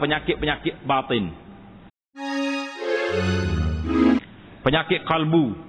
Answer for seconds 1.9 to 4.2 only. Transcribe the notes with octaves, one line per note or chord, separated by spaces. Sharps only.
C#4 G#5 A#5 D#6
F4 G#4 A4 C5 C#5
F#2 F#3 A4 D#6 F#6
D#2
A#3 C4 D#4 E4 G#4